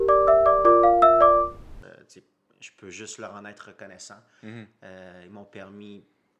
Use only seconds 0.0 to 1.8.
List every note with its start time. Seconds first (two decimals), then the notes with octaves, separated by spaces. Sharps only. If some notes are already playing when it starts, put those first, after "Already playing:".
Already playing: G4 A#4
0.08 D5 D6
0.27 E5 E6
0.46 D5 D6
0.65 F4 A#4 D5 D6
0.83 F5
1.02 E5 E6
1.21 D5 D6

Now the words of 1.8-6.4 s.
euh, je peux juste leur en être reconnaissant. Euh, ils m'ont permis